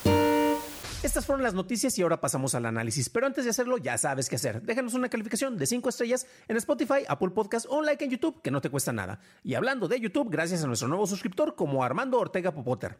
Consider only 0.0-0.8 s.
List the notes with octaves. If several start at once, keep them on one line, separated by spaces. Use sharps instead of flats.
D4 A#4